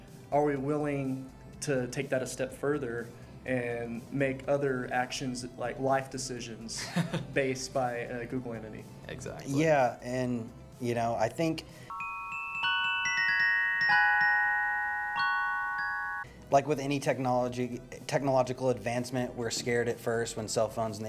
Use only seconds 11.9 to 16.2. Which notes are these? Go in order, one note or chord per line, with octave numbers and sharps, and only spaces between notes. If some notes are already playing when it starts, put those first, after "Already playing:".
Already playing: A#5 C#6 E6
D#7
E7
E7
A#5 C#6 F#6 F#7
E7
B6
A#6
G#6
A#6
A#6
G#5 B5 F#6 G#6
A#6
A#5 C#6 F#6
G#6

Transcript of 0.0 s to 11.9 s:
are we willing to take that a step further? And make other actions like life decisions based by a Google entity. exactly. Yeah, and you know, I think